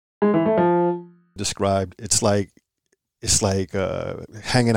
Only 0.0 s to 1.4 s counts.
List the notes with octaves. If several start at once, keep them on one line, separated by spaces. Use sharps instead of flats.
G#3
E3
A3
F3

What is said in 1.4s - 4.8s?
described it's like it's like uh, hanging